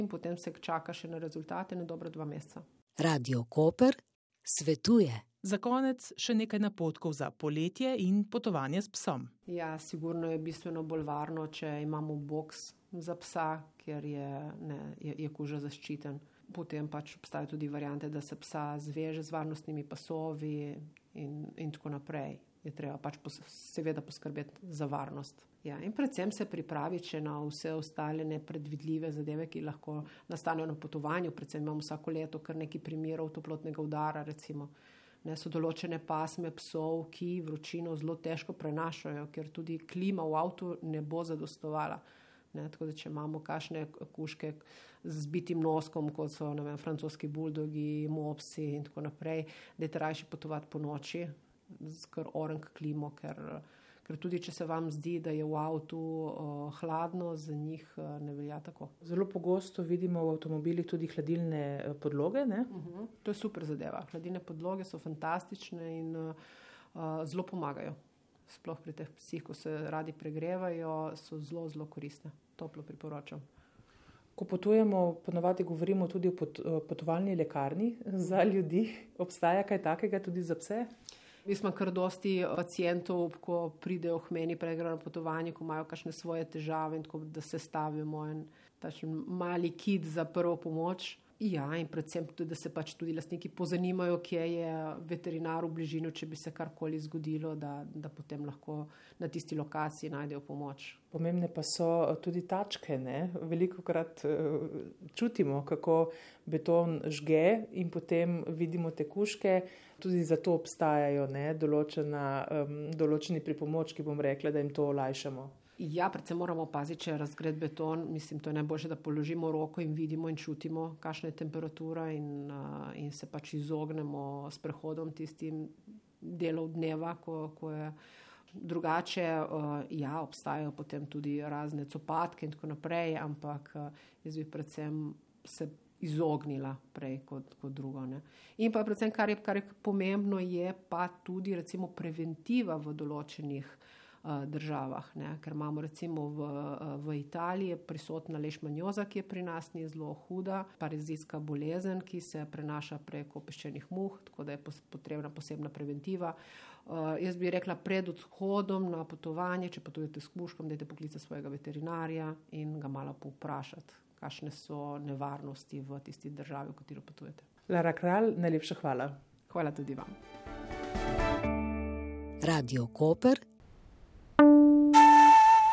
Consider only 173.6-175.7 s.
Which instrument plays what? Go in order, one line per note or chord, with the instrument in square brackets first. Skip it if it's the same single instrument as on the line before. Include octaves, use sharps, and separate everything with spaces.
[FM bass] D4
[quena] A5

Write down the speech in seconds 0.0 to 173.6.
in potem se čaka še na rezultate, na dobro dva meseca. Radio Koper svetuje. Za konec še nekaj napotkov za poletje in potovanje s psom. Ja, sigurno je bistveno bolj varno, če imamo boks za psa, ker je, ne, je, je kuža zaščiten. Potem pač obstajajo tudi variante, da se psa zveže z varnostnimi pasovi in, in tako naprej. Je treba pač pos, seveda poskrbeti za varnost. Ja, in predvsem se pripraviti na vse ostale nepredvidljive zadeve, ki lahko nastanejo na potovanju. Predvsem imamo vsako leto kar nekaj primerov toplotnega udara, recimo. Ne, so določene pasme psov, ki vročino zelo težko prenašajo, ker tudi klima v avtu ne bo zadostovala. Ne, tako da, če imamo kašne kuške z zbitim noskom, kot so vem, francoski buldogi, mopsi in tako naprej, da je trajši potovati po noči, skr orenk klimo, ker, ker tudi če se vam zdi, da je v avtu uh, hladno, za njih uh, ne velja tako. Zelo pogosto vidimo v avtomobilih tudi hladilne uh, podloge. Uh mhm, -huh. To je super zadeva. Hladilne podloge so fantastične in uh, uh, zelo pomagajo. Sploh pri teh psih, ko se radi pregrevajo, so zelo, zelo koristne toplo priporočam. Ko potujemo, ponovadi govorimo tudi o pot, potovalni lekarni za ljudi. Obstaja kaj takega tudi za pse? Mi smo kar dosti pacijentov, ko pridejo k meni pregrano potovanje, ko imajo kakšne svoje težave in tako, da se stavimo en tačen mali kit za prvo pomoč. Ja, in predvsem tudi, da se pač tudi lastniki pozanimajo, kje je veterinar v bližini, če bi se karkoli zgodilo, da, da potem lahko na tisti lokaciji najdejo pomoč. Pomembne pa so tudi tačke. Veliko krat čutimo, kako beton žge in potem vidimo te kuške. Tudi zato obstajajo ne, določena, um, določeni pripomočki, bom rekla, da jim to olajšamo. Ja, predvsem moramo paziti, če razgret beton. Mislim, to je najboljše, da položimo roko in vidimo in čutimo, kakšna je temperatura, in, uh, in se pač izognemo s prehodom tistim delov dneva, ko, ko je drugače. Uh, ja, obstajajo potem tudi razne copatke in tako naprej, ampak uh, jaz bi predvsem se izognila prej kot, kot drugo. Ne. In pa predvsem, kar je, kar je pomembno, je pa tudi preventiva v določenih. Eh, državah. Ne? Ker imamo recimo v, eh, v Italiji prisotna lešmanjoza, ki je pri nas ni zelo huda, parazitska bolezen, ki se prenaša preko peščenih muh, tako da je potrebna posebna preventiva. Uh, jaz bi rekla, pred odhodom na potovanje, če potujete s kuškom, dajte poklica svojega veterinarja in ga malo povprašati, kakšne so nevarnosti v tisti državi, v katero potujete. Lara Kralj, najlepša hvala. Hvala tudi vam. Radio Koper